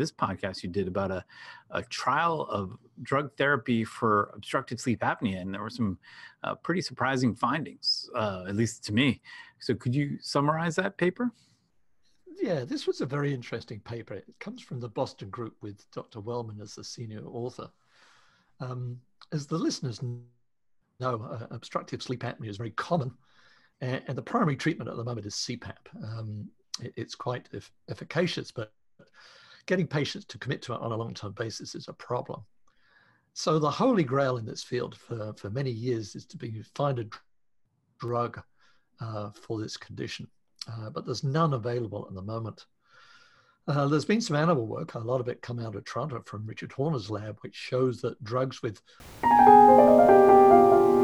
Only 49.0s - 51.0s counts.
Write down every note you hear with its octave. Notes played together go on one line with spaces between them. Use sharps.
A#5
G#5
G5
G#4 G#5
C5
D5
D#5
F5
G4 G5
G4 G5
F4 F5
F4 F5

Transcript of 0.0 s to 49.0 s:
this podcast you did about a, a trial of drug therapy for obstructive sleep apnea, and there were some uh, pretty surprising findings, uh, at least to me. So could you summarize that paper? yeah, this was a very interesting paper. It comes from the Boston group with Dr. Wellman as the senior author. Um, as the listeners know, uh, obstructive sleep apnea is very common, and, the primary treatment at the moment is CPAP. Um, it's quite efficacious, but getting patients to commit to it on a long term basis is a problem. So, the holy grail in this field for, for many years is to be, find a drug uh, for this condition uh, but there's none available at the moment. Uh, there's been some animal work, a lot of it come out of Toronto from Richard Horner's lab, which shows that drugs with